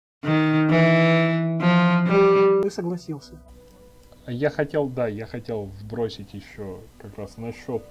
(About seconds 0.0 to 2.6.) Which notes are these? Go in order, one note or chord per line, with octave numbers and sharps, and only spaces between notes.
D#3
E3
F3
G3